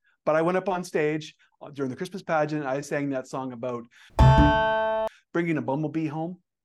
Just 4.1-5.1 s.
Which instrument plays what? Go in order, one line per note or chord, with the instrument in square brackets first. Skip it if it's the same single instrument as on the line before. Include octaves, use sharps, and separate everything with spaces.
[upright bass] C3 [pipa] A3
[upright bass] D3